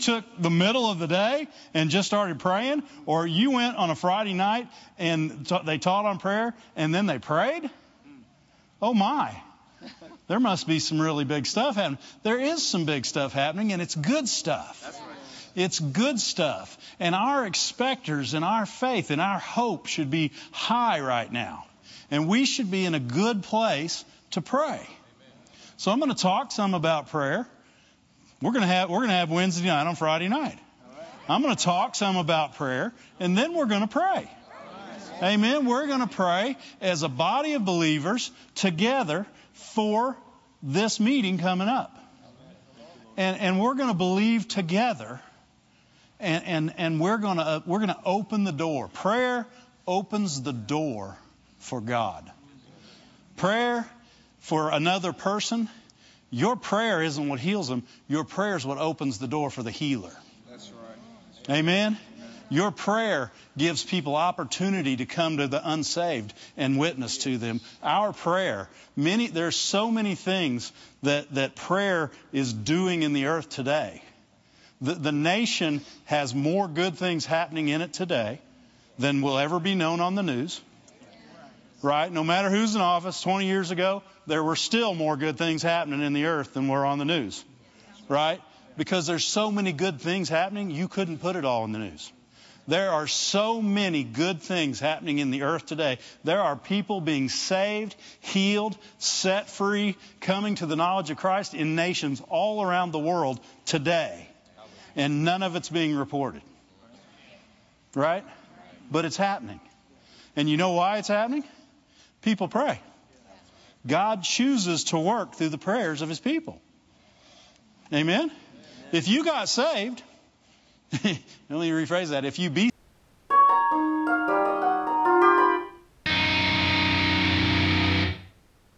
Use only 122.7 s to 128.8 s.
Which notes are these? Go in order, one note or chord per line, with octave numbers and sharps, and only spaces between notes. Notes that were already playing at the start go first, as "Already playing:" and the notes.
C#5
A#5
D#4
F5
G3
D#5
F#5
A#5
F4
G4
B5
F#2 D#4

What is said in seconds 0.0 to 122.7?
took the middle of the day and just started praying? Or you went on a Friday night and t- they taught on prayer and then they prayed? Oh my. There must be some really big stuff happening. There is some big stuff happening and it's good stuff. It's good stuff. And our expectors and our faith and our hope should be high right now. And we should be in a good place to pray. So I'm going to talk some about prayer. We're going to have, we're going to have Wednesday night on Friday night. I'm going to talk some about prayer and then we're going to pray. Amen. We're going to pray as a body of believers together for this meeting coming up. And, and we're going to believe together and, and, and we're going to, uh, we're going to open the door. Prayer opens the door for God. Prayer for another person, your prayer isn't what heals them. Your prayer is what opens the door for the healer. That's right. Amen? Your prayer gives people opportunity to come to the unsaved and witness to them. Our prayer, many, there's so many things that, that prayer is doing in the earth today. The, the nation has more good things happening in it today than will ever be known on the news. Right? No matter who's in office, 20 years ago, there were still more good things happening in the earth than were on the news. Right? Because there's so many good things happening, you couldn't put it all in the news. There are so many good things happening in the earth today. There are people being saved, healed, set free, coming to the knowledge of Christ in nations all around the world today. And none of it's being reported. Right? But it's happening. And you know why it's happening? People pray. God chooses to work through the prayers of his people. Amen? If you got saved, let me rephrase that. If you be